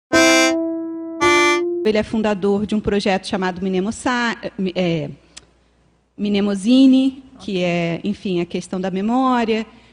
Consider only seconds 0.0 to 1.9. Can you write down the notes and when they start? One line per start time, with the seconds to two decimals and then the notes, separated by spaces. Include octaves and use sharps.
0.13 C4 E4
1.21 D4 F4